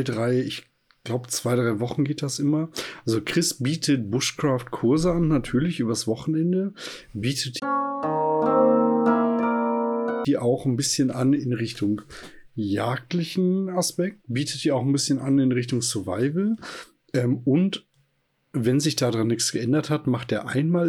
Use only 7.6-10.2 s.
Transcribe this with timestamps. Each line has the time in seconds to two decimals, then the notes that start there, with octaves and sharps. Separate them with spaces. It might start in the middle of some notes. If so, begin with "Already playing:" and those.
7.62 C#4
8.03 D#3
8.42 A#3 C4
9.06 A#3 E4
9.39 A#4 D5
10.08 F#5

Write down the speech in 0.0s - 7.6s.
drei, ich glaube, zwei, drei Wochen geht das immer. Also, Chris bietet Bushcraft-Kurse an, natürlich übers Wochenende. Bietet